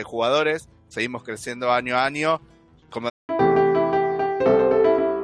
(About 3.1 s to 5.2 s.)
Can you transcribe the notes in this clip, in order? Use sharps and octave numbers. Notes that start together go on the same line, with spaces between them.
E4
E2 C3 E3 A3 G4
G4
E4
G4
G4
C5
C2 C3 G3 A4
C5
A4
E4
E4